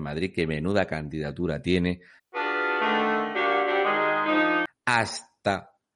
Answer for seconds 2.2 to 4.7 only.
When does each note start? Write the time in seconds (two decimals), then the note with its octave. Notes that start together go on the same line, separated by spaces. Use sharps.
2.33 D4 F4 F#4 G#4 B4
2.80 D3 D#3 A3
3.34 F#3 A#3 D4 F#4 G4
3.67 G3 C4 D4 F#4 G4
3.84 D#3 G#3
4.26 F3 D4 D#4